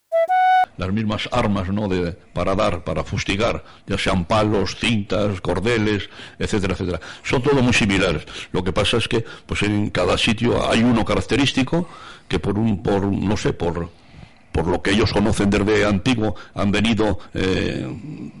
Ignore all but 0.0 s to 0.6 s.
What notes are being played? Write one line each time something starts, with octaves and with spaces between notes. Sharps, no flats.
E5
F#5